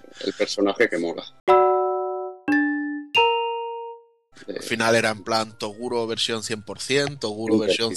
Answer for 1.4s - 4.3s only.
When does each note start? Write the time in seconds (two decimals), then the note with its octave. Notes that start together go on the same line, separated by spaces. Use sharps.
1.48 F#4 D5 F#5 B5 E6
2.48 D4 A6
3.15 A#4 A#5 D#7 F7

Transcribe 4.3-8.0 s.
Al final era en plan Toguro versión 100%, Toguro Sí, versión sí.